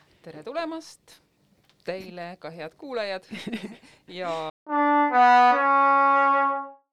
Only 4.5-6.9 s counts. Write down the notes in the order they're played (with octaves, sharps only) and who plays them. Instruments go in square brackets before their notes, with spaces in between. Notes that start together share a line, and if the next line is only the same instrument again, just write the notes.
[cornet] D4
B3
C#4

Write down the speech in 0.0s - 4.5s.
tere tulemast! teile ka head kuulajad ja